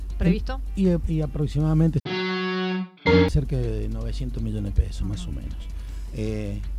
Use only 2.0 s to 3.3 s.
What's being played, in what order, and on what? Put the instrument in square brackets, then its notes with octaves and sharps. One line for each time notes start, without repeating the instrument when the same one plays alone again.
[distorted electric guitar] F#3
[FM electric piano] F2 A#4 C7 [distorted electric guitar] C#4 D4